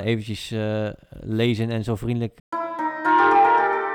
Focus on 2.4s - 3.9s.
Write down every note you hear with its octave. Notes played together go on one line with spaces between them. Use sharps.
E4
D#4
D#4 F4
G4 A4
G4 A4
G#4 A#4
G4 A4
A4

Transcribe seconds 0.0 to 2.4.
uh, eventjes uh, lezen en zo vriendelijk